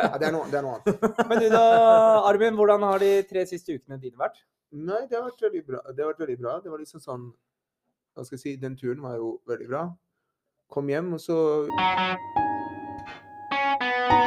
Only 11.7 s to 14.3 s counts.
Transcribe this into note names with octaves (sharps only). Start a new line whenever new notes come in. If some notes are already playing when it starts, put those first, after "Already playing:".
Already playing: A#5
F#3
F#3
G#5
C#4
B3
A#5